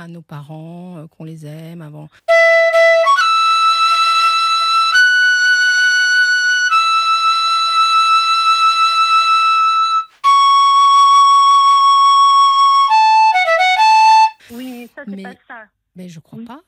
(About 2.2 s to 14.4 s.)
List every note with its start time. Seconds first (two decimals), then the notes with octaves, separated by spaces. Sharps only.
2.28 E5
2.73 E5
3.05 C#6
3.17 F#6
3.21 E6
4.93 F#6
6.70 E6
10.24 C#6
12.89 A5
13.33 F#5
13.46 E5
13.58 F#5
13.78 A5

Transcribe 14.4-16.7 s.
Oui, ça c'est pas ça. Mais je crois pas.